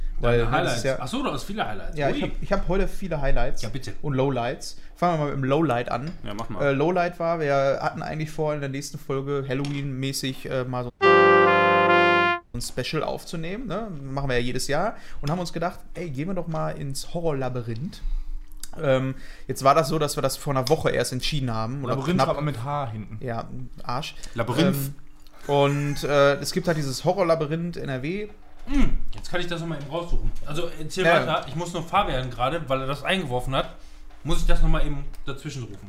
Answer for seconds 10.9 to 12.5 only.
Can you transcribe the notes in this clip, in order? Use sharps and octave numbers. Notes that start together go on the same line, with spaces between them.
G2 F3 G4
F4
F4